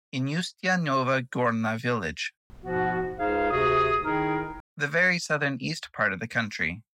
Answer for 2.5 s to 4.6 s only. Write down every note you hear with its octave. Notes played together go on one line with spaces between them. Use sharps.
G#2 B2 F3 B3 F#4
C#2 D#4 G#4 C5 F5
D2 C3 F#4 G#4 D#6
D#3 D#4 E4 G#4 A#4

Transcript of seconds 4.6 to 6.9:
the very southern east part of the country.